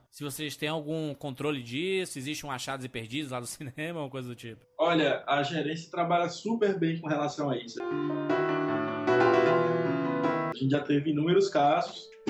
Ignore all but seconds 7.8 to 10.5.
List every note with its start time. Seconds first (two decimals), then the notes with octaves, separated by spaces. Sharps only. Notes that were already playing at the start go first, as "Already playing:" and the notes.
Already playing: F4 G4
7.91 D3
8.10 D#4
8.29 D#3 E4 F#4
8.49 D4
8.68 A2
8.88 D4
9.07 B2 E4 F#4
9.20 F4 G4
9.27 B2
9.33 E4 F#4
9.46 E3 F4
9.66 E3
9.85 C#3
10.04 B3
10.24 D#3 E4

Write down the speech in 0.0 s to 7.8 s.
Se vocês têm algum controle disso, existe um achados e perdidos lá do cinema, ou coisa do tipo. Olha, a gerência trabalha super bem com relação a isso.